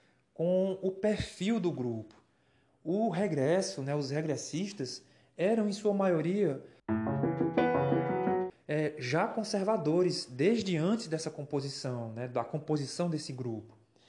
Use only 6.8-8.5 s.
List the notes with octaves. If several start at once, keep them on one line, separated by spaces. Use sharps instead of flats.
A2
C#3
E3
E3
E3 B3
C#3
E3
F#3
F#3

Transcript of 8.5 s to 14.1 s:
é, já conservadores desde antes dessa composição, né, da composição desse grupo.